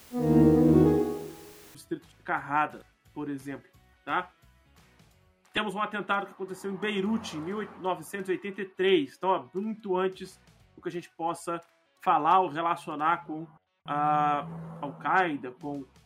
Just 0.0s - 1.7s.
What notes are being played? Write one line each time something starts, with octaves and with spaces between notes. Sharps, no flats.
B3
E2 D#3 A#3
E2 D#3 B3
A#3
F#4
G#4